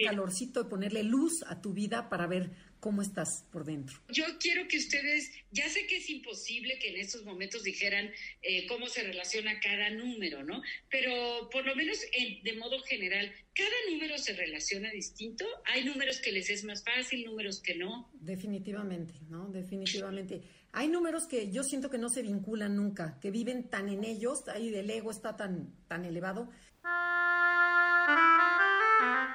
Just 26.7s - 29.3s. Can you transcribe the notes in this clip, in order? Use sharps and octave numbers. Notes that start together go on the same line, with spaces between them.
F4
D4
E4
F4
G4
A4
B3
C4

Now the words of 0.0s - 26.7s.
calorcito ponerle luz a tu vida para ver cómo estás por dentro. Yo quiero que ustedes, ya sé que es imposible que en estos momentos dijeran eh, cómo se relaciona cada número, ¿no? Pero por lo menos en, de modo general, cada número se relaciona distinto. Hay números que les es más fácil, números que no. Definitivamente, ¿no? Definitivamente. Hay números que yo siento que no se vinculan nunca, que viven tan en ellos, ahí del ego está tan, tan elevado